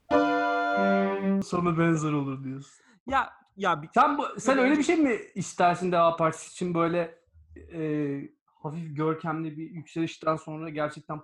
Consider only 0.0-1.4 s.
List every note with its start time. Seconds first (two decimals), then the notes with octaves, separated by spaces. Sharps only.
0.11 D4 B4 D5 F5
0.75 G3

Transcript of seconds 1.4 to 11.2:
sonu benzer olur diyorsun. Ya ya bir- Sen bu, sen öyle bir şey mi istersin Deva Partisi için böyle e, hafif görkemli bir yükselişten sonra gerçekten